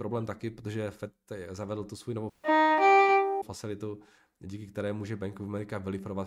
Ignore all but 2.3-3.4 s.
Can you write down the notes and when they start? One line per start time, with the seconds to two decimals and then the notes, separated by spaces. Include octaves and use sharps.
2.46 D#4
2.81 G4